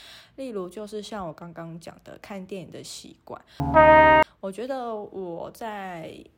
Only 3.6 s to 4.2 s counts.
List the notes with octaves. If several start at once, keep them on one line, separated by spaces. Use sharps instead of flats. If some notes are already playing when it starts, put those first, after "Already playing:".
Already playing: D#2 C#3
D#4